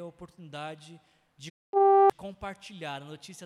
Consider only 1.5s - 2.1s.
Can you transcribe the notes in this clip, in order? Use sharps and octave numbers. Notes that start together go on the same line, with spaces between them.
G4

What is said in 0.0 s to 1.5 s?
a oportunidade de